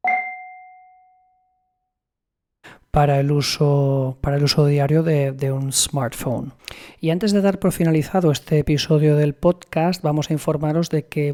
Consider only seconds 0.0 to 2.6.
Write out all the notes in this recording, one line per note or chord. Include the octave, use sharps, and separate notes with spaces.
F#5 C7